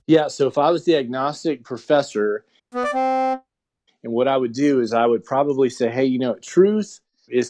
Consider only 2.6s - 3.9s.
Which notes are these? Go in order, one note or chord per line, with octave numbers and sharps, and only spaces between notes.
B3
D5
C4